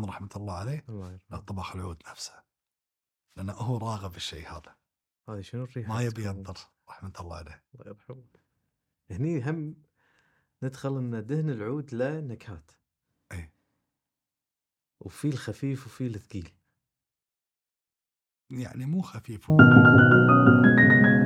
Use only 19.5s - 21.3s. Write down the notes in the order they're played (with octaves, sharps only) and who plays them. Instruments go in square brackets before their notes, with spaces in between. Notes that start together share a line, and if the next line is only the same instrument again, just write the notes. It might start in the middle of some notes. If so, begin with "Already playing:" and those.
Already playing: [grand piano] D#3
B2 F6
F6
B2
F6
B2 F#6
F#3 F6
C#4 D#6
B2 F6
G#3 G#6
A#6
C#3
A#6
G#3 G#6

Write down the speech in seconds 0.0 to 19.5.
رحمة الله عليه الله لا طبخ العود نفسه لأنه هو راغب في الشيء هذا. هذه شنو الريحة ما يبي؟ ينطر رحمة الله عليه. الله يرحمه. هني هم ندخل إن دهن العود له نكهات. أي. وفي الخفيف وفي الثقيل يعني مو خفيف